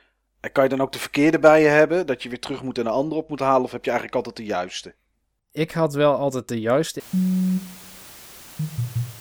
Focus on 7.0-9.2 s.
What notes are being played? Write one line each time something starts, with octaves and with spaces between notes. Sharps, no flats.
F#3
D#3
A#2
A#2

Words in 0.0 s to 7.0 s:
En kan je dan ook de verkeerde bij je hebben? Dat je weer terug moet en een ander op moet halen? Of heb je eigenlijk altijd de juiste? Ik had wel altijd de juiste.